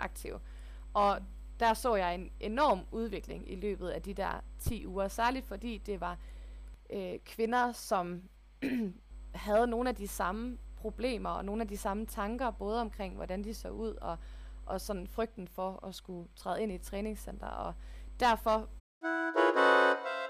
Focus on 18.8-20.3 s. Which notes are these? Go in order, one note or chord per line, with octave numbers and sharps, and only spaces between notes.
E4 F#5
E4 F4 G#4 A#4 B4 C#5
C#4 F#4 A4 B4 C5 D#5
C5 E5 F5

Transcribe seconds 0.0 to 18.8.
aktive. Og der så jeg en enorm udvikling i løbet af de der 10 uger, særligt fordi det var øh, kvinder, som havde nogle af de samme problemer og nogle af de samme tanker, både omkring, hvordan de så ud, og, og sådan frygten for at skulle træde ind i et træningscenter. Og derfor